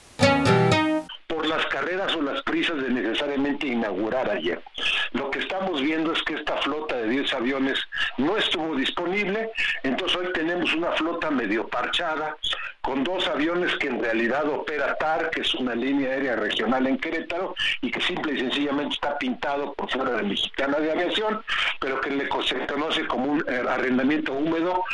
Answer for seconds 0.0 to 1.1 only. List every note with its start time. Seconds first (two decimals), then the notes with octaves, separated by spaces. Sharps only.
0.19 D#2 B3 C#4
0.45 B2 E3 G3
0.72 D#4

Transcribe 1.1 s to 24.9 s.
por las carreras o las prisas de necesariamente inaugurar ayer. Lo que estamos viendo es que esta flota de 10 aviones no estuvo disponible, entonces hoy tenemos una flota medio parchada, con dos aviones que en realidad opera TAR, que es una línea aérea regional en Querétaro, y que simple y sencillamente está pintado por fuera de Mexicana de Aviación, pero que le se conoce como un eh, arrendamiento húmedo,